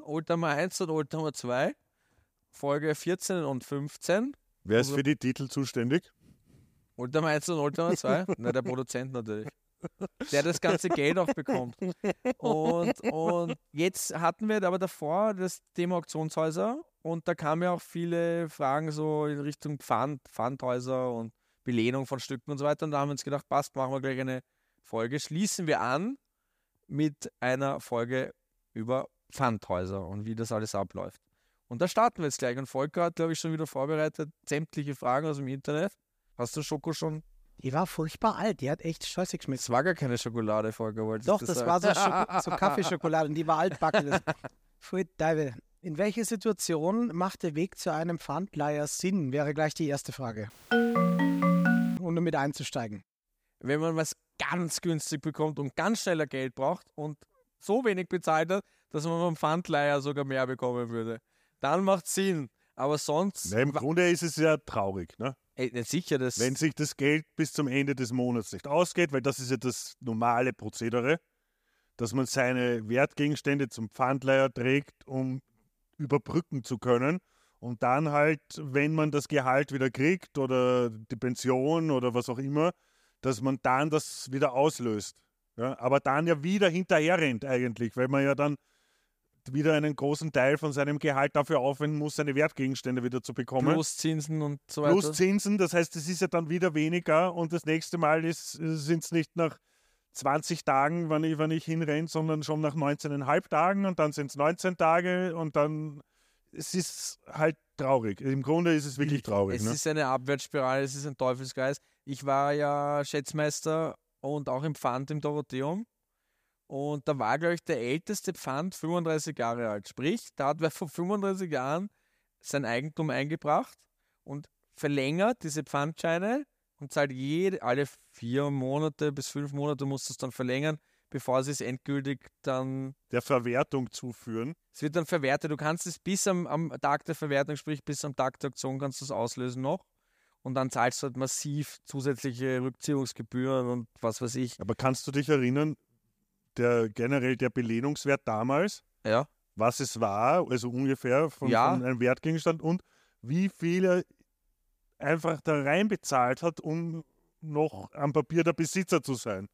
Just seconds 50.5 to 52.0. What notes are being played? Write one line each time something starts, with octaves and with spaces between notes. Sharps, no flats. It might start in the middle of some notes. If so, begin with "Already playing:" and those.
A#3 A#4
F3
C#4
F3
A#3